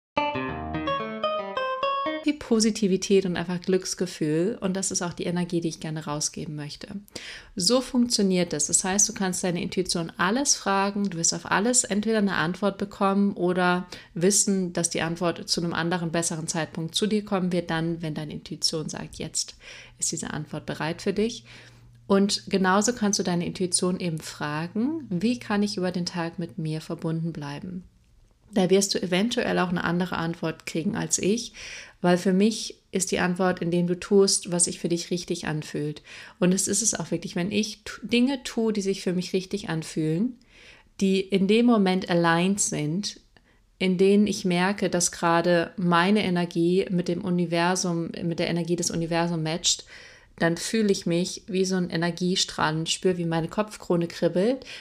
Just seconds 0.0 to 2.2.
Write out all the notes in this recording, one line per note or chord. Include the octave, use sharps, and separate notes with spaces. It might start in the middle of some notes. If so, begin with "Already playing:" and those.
D4
C3
D#2
D#3
C#5
A3
D#5
G3
C5
C#5
D#4